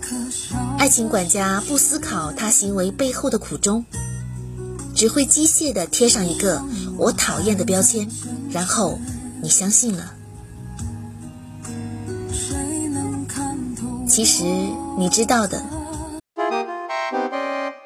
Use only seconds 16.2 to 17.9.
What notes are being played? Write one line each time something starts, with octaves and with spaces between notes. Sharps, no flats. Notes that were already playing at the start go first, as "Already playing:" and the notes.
E4 F4 G#4
A#3 G4 D#6
F4
E5 G5 A#5 C6 C#6
B3 C4 D#4 G4
C#4 D5 D#5 G5 C6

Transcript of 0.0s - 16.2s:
爱情管家不思考他行为背后的苦衷，只会机械地贴上一个“我讨厌”的标签，然后你相信了。其实你知道的，